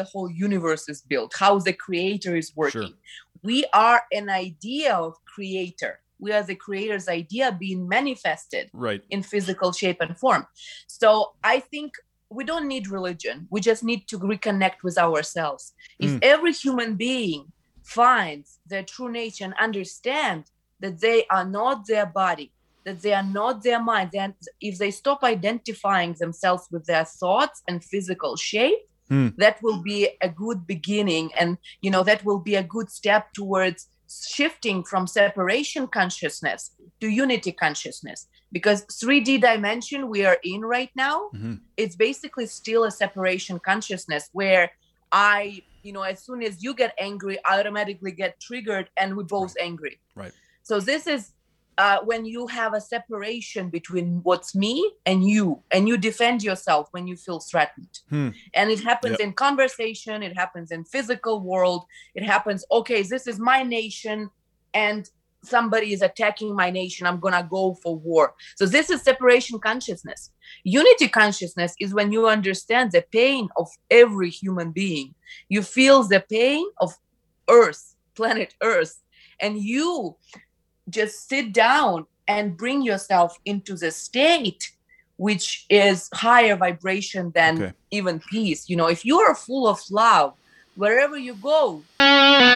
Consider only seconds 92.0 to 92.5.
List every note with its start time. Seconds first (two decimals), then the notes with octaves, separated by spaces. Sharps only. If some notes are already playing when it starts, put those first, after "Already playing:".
Already playing: C#4
92.40 B3